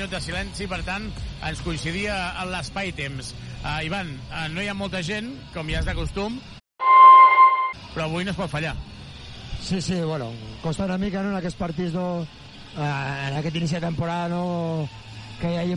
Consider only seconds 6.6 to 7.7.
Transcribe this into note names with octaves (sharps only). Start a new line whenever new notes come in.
C6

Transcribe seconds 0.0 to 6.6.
minut de silenci, per tant, ens coincidia en l'espai-temps. Uh, Ivan, uh, no hi ha molta gent, com ja és de costum,